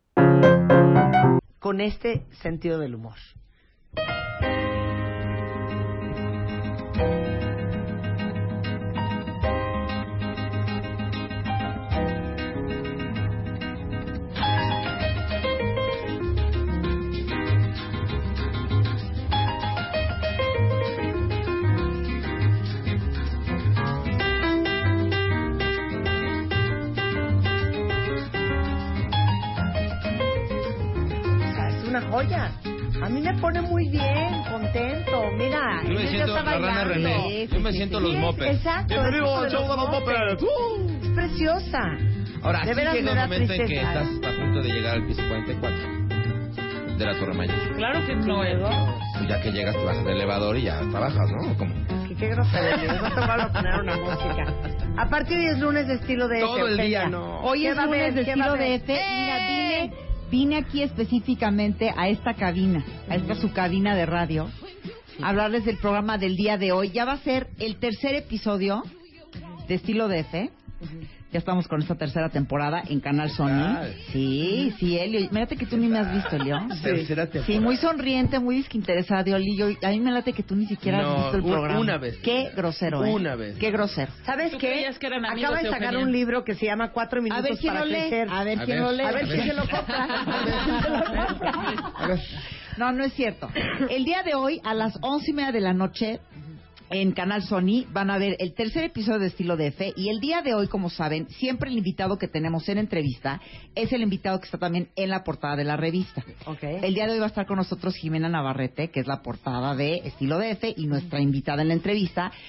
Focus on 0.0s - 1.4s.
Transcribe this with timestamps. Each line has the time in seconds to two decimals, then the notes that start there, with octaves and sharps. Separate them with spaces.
0.17 C#3 F3
0.43 F2 C5
0.70 C#3 F3 C5
0.95 C2 F#5
1.13 F#5
1.23 C3 F3